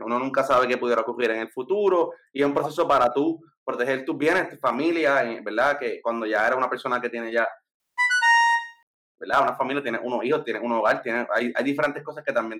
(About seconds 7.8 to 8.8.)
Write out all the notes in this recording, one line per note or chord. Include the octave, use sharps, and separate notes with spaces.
B5
F#6
A#5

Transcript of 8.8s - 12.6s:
¿verdad? Una familia, tiene unos hijos, tiene un hogar, tiene, hay, hay diferentes cosas que también